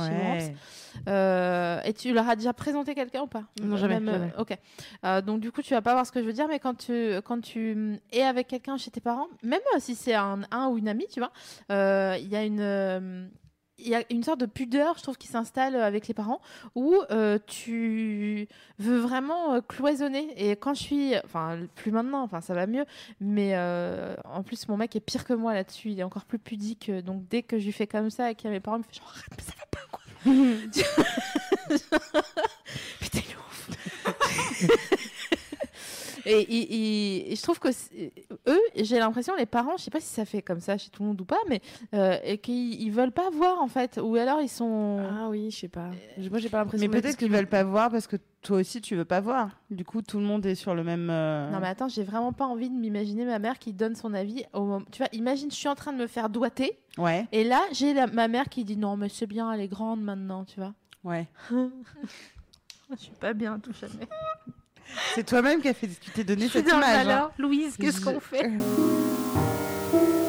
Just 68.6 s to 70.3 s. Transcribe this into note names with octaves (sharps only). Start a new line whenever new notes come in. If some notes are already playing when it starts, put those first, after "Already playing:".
Already playing: B2 G#3 C4
D#4
G2 D#3 G3
E4